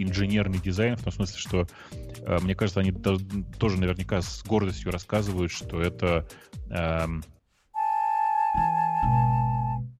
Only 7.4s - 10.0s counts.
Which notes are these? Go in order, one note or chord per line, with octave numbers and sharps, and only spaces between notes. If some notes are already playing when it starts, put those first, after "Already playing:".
G#5 A5
E3 F4
G#1 B2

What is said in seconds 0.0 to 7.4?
инженерный дизайн, в том смысле, что, э, мне кажется, они тоже наверняка с гордостью рассказывают, что это, э,